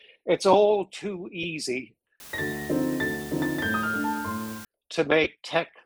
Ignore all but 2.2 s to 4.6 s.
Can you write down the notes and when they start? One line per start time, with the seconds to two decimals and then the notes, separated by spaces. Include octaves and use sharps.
2.33 A#6
2.38 D2 A6
2.69 D3 F3 C4 D#4
3.00 D2 A6
3.31 D3 F3 C4 D#4
3.42 A6
3.58 A6
3.62 A2 G6
3.74 D#6
3.83 F6
3.93 A3 D4
4.04 A5
4.24 A2 C6